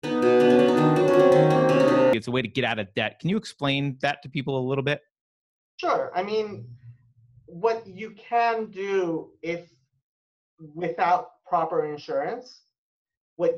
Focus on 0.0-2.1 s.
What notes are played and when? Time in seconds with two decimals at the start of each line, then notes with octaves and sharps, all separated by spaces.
0.03 B3 D#4
0.22 B2
0.40 B3 D4
0.50 C#4
0.59 B3 D4
0.68 D#4
0.77 D#3 D4
0.96 F#3 D4
1.08 C#4
1.13 F#3
1.19 C4
1.32 D#3 C#4
1.50 A#3 C4
1.69 C3 C#4
1.80 D#4
1.88 C3 D4